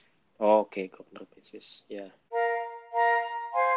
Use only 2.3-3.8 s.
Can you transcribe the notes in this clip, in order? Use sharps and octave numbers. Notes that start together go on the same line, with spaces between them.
A#4 F5 A#5
A#4 F5 A#5
C5 F5 G#5 C6